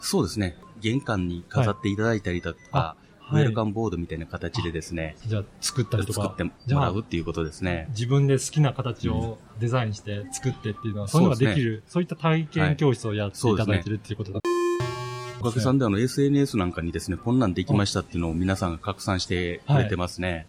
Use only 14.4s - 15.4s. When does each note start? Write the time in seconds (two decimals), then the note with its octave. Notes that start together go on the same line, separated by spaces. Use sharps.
14.45 F4
14.80 B2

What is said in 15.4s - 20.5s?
おかげさんであの SNS なんかにですね、こんなんできましたっていうのを皆さんが拡散してくれてますね。